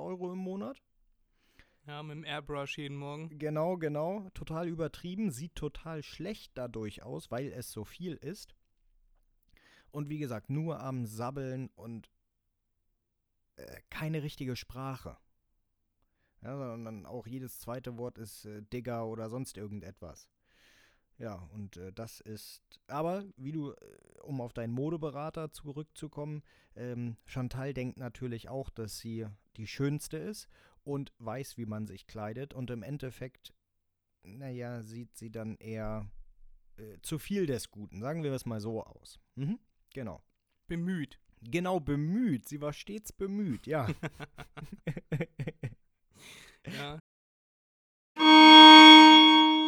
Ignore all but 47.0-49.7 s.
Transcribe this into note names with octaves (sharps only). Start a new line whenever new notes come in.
D#4 C#6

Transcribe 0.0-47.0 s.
Euro im Monat. Ja, mit dem Airbrush jeden Morgen. Genau, genau. Total übertrieben. Sieht total schlecht dadurch aus, weil es so viel ist. Und wie gesagt, nur am Sabbeln und äh, keine richtige Sprache. Ja, sondern auch jedes zweite Wort ist äh, Digger oder sonst irgendetwas. Ja, und äh, das ist. Aber, wie du, äh, um auf deinen Modeberater zurückzukommen, ähm, Chantal denkt natürlich auch, dass sie die schönste ist und weiß, wie man sich kleidet. Und im Endeffekt, naja, sieht sie dann eher äh, zu viel des Guten. Sagen wir es mal so aus. Mhm, genau. Bemüht. Genau, bemüht. Sie war stets bemüht, ja. Ja,